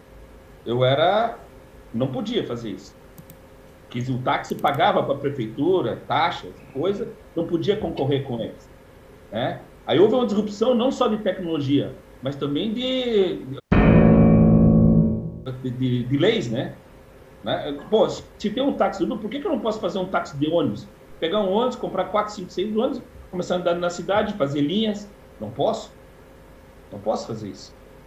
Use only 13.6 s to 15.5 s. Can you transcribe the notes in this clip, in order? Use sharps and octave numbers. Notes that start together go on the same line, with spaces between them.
D#1 A1 E2 E3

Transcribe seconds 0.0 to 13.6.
eu era. não podia fazer isso. Que o táxi pagava para a prefeitura, taxas, coisa, não podia concorrer com eles. Né? Aí houve uma disrupção não só de tecnologia, mas também de,